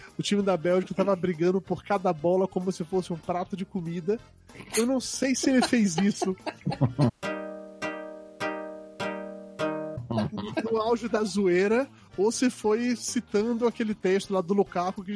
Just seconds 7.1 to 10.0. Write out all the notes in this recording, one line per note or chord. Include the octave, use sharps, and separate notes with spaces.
G3 A#3 D#4 G4
G3 A#3 D#4 G4
G3 A#3 D#4 G4
G3 A#3 D#4 G4
D#3 G3 A#3 D#4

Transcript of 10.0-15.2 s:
no auge da zoeira ou se foi citando aquele texto lá do Lukaku que a